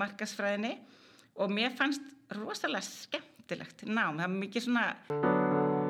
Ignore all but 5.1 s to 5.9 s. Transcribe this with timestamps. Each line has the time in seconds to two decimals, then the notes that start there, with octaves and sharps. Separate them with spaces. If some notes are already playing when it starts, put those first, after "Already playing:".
Already playing: D3
5.23 F#3 B3 D4
5.51 D3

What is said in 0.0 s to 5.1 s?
í markasfræðinni og mér fannst rosalega skemmtilegt nám, það var mikið svona,